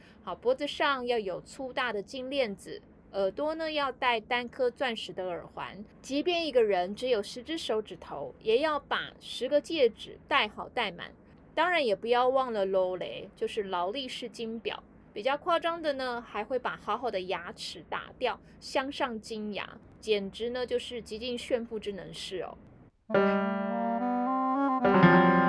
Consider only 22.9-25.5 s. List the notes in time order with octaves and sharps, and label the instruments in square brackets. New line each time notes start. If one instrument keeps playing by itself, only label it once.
[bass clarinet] A3
[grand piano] G3 [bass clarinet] G#3
[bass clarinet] A3
A#3
B3
C4
C#4
C4
[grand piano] G3 [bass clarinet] B3
[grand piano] F#3 [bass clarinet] C4
[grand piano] F3
F#3